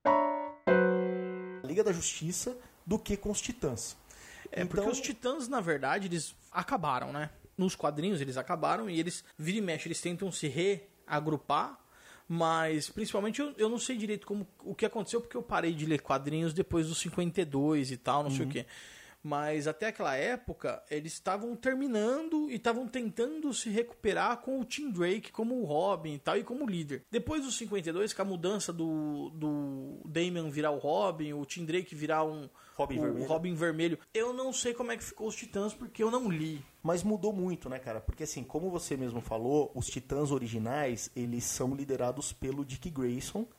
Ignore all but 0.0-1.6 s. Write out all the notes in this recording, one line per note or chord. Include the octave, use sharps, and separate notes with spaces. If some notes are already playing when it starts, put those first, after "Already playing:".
D4 C#5 E5 A#5 B5 C#6
F#3 B4 C5